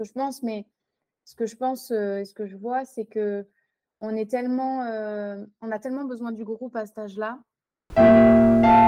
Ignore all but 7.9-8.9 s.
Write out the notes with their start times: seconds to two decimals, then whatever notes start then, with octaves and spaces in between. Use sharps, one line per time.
7.96 A#2 G3 A#3 E5 G5
8.63 F5 A5